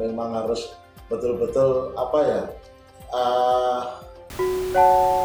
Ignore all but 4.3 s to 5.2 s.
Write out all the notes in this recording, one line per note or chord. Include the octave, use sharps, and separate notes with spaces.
F#4
C#5 F#5 A5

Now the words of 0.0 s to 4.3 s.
memang harus betul-betul apa ya eh,